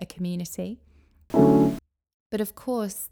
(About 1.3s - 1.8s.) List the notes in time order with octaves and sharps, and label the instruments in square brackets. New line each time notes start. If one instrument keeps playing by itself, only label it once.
[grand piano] D3 F#3 A3 C#4 E4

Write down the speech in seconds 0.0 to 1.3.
community.